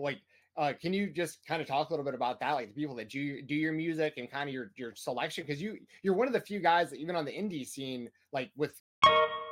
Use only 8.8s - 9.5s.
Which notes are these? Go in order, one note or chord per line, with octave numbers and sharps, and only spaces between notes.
A#4 D#5 C#6